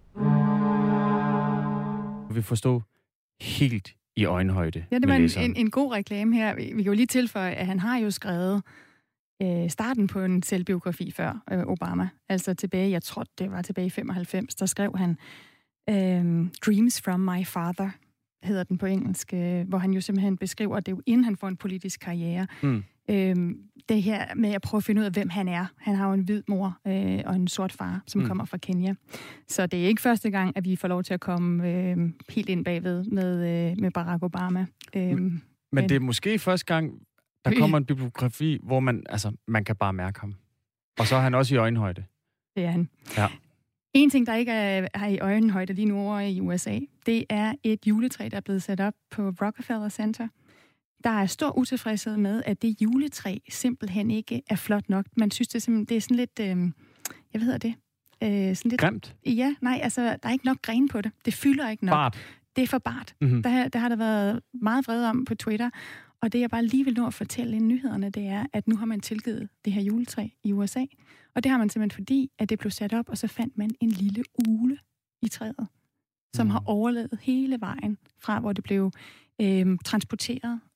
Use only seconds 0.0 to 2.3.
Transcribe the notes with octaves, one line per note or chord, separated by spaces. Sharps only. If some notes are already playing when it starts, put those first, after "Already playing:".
D3 G#3